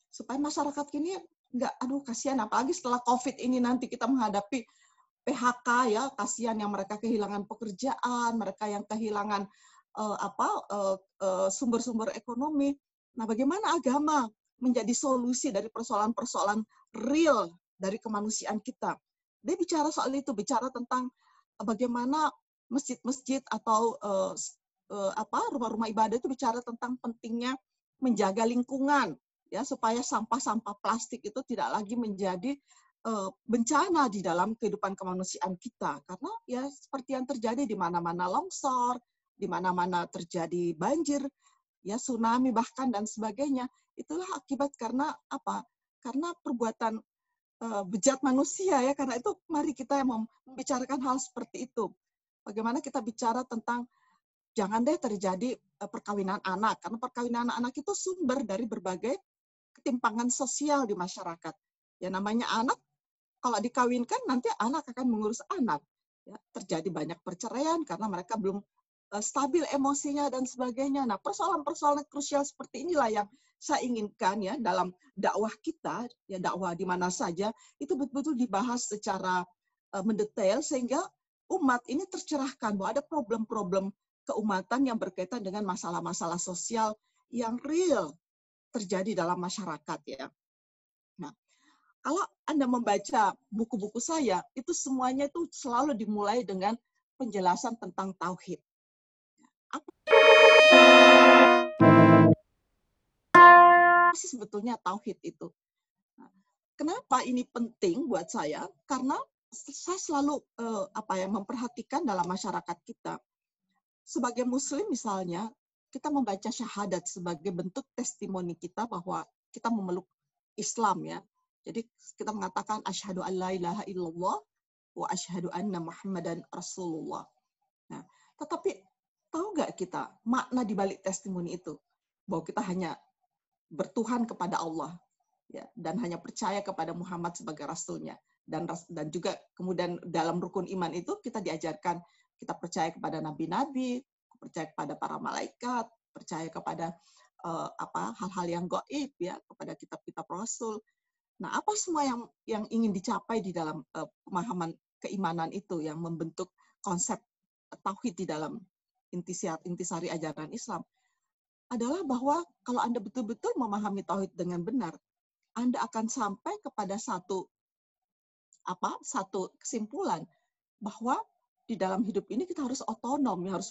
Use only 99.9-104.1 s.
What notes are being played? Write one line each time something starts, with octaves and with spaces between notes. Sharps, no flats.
A4 A#4 C#5 D#5
B3 C4 F4 E5 A5
A2 D#3 E3 C4 E4
F4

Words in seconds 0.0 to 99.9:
supaya masyarakat kini nggak aduh kasihan. Apalagi setelah covid ini nanti kita menghadapi PHK ya kasihan yang mereka kehilangan pekerjaan mereka yang kehilangan uh, apa uh, uh, sumber-sumber ekonomi. Nah bagaimana agama menjadi solusi dari persoalan-persoalan real dari kemanusiaan kita? Dia bicara soal itu bicara tentang bagaimana masjid-masjid atau uh, uh, apa rumah-rumah ibadah itu bicara tentang pentingnya menjaga lingkungan ya supaya sampah-sampah plastik itu tidak lagi menjadi uh, bencana di dalam kehidupan kemanusiaan kita karena ya seperti yang terjadi di mana-mana longsor, di mana-mana terjadi banjir, ya tsunami bahkan dan sebagainya itulah akibat karena apa? Karena perbuatan uh, bejat manusia ya karena itu mari kita yang membicarakan hal seperti itu. Bagaimana kita bicara tentang jangan deh terjadi uh, perkawinan anak karena perkawinan anak itu sumber dari berbagai ketimpangan sosial di masyarakat. Ya namanya anak, kalau dikawinkan nanti anak akan mengurus anak. Ya, terjadi banyak perceraian karena mereka belum uh, stabil emosinya dan sebagainya. Nah, persoalan-persoalan krusial seperti inilah yang saya inginkan ya dalam dakwah kita, ya dakwah di mana saja itu betul-betul dibahas secara uh, mendetail sehingga umat ini tercerahkan bahwa ada problem-problem keumatan yang berkaitan dengan masalah-masalah sosial yang real terjadi dalam masyarakat ya. Nah, kalau Anda membaca buku-buku saya, itu semuanya itu selalu dimulai dengan penjelasan tentang tauhid. Apa